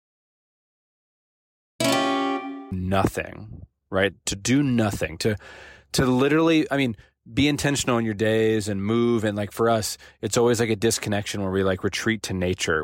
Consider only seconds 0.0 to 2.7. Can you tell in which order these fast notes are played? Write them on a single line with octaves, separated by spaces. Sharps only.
E4 C#4 F4 G4